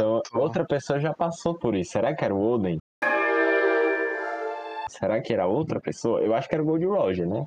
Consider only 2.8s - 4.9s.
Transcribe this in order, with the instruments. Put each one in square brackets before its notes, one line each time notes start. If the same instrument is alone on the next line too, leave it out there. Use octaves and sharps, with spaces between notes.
[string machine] E4 G4 A#4 [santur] C5 D5 G#5
[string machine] A4 F5
A5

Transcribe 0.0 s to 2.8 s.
Então, outra pessoa já passou por isso. Será que era o Oden?